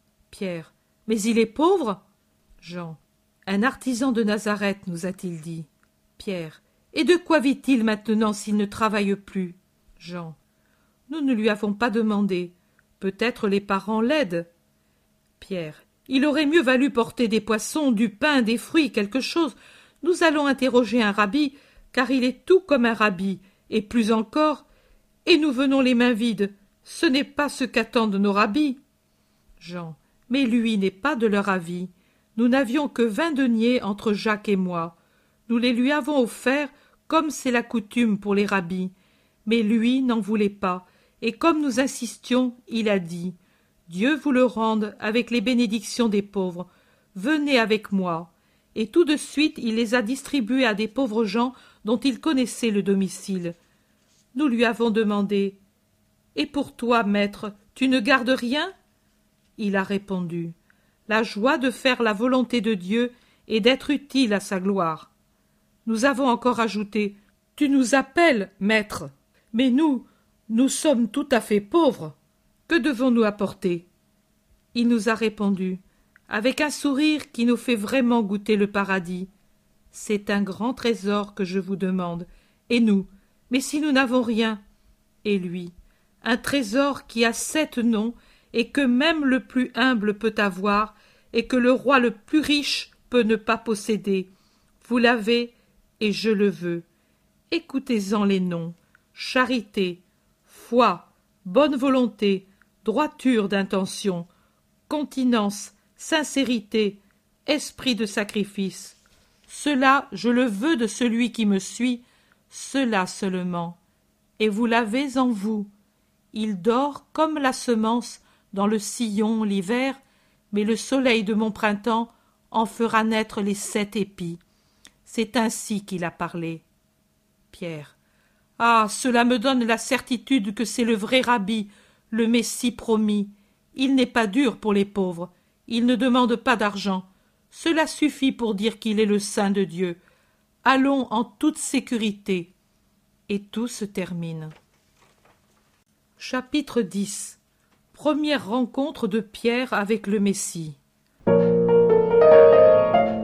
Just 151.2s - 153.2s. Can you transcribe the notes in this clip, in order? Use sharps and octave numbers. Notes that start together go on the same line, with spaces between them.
A#2 F3 A#3 A#4 C#5
A#4
A4
A#4
D#5
A#4 C#5
C5 D#5
A2 A3 C#5 F5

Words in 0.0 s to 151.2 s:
Pierre. Mais il est pauvre? Jean. Un artisan de Nazareth, nous a-t-il dit. Pierre. Et de quoi vit-il maintenant s'il ne travaille plus? Jean. Nous ne lui avons pas demandé. Peut-être les parents l'aident. Pierre. Il aurait mieux valu porter des poissons, du pain, des fruits, quelque chose. Nous allons interroger un rabbi, car il est tout comme un rabbi, et plus encore, et nous venons les mains vides. Ce n'est pas ce qu'attendent nos rabbis. Jean. Mais lui n'est pas de leur avis. Nous n'avions que vingt deniers entre Jacques et moi. Nous les lui avons offerts comme c'est la coutume pour les rabbis. Mais lui n'en voulait pas, et comme nous insistions, il a dit Dieu vous le rende avec les bénédictions des pauvres. Venez avec moi. Et tout de suite il les a distribués à des pauvres gens dont il connaissait le domicile. Nous lui avons demandé Et pour toi, maître, tu ne gardes rien? Il a répondu La joie de faire la volonté de Dieu et d'être utile à sa gloire. Nous avons encore ajouté Tu nous appelles, maître. Mais nous, nous sommes tout à fait pauvres. Que devons-nous apporter? Il nous a répondu, avec un sourire qui nous fait vraiment goûter le paradis. C'est un grand trésor que je vous demande. Et nous Mais si nous n'avons rien Et lui Un trésor qui a sept noms et que même le plus humble peut avoir et que le roi le plus riche peut ne pas posséder. Vous l'avez et je le veux. Écoutez-en les noms charité, foi, bonne volonté, droiture d'intention, continence, sincérité, esprit de sacrifice. Cela je le veux de celui qui me suit, cela seulement. Et vous l'avez en vous. Il dort comme la semence dans le sillon l'hiver, mais le soleil de mon printemps en fera naître les sept épis. C'est ainsi qu'il a parlé. Pierre. Ah. Cela me donne la certitude que c'est le vrai rabbi, le Messie promis. Il n'est pas dur pour les pauvres. Il ne demande pas d'argent. Cela suffit pour dire qu'il est le Saint de Dieu. Allons en toute sécurité. Et tout se termine. Chapitre 10 Première rencontre de Pierre avec le Messie.